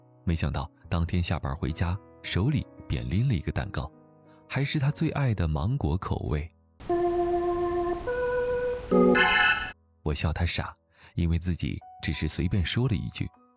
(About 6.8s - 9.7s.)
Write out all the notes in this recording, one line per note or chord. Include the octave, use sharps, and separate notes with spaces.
F4
B4
F#3 B3 G#4
F#5 G#5 A5 C6 E6 F#6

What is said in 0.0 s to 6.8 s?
没想到当天下班回家，手里便拎了一个蛋糕，还是他最爱的芒果口味。